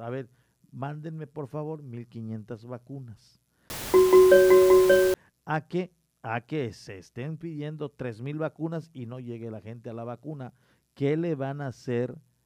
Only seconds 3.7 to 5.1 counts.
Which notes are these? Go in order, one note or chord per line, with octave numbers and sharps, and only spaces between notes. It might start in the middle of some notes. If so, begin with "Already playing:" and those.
F#4
F#4
C#5
F#4
F#4
C#5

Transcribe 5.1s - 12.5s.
A que, a que se estén pidiendo tres mil vacunas y no llegue la gente a la vacuna. ¿Qué le van a hacer